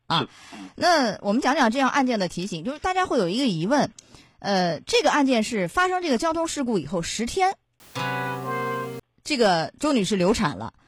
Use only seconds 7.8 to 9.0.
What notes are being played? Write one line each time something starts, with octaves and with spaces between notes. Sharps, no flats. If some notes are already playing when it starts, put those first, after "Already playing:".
C3 F#3 C#4 B4
A#3 C5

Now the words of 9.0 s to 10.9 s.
这个周女士流产了，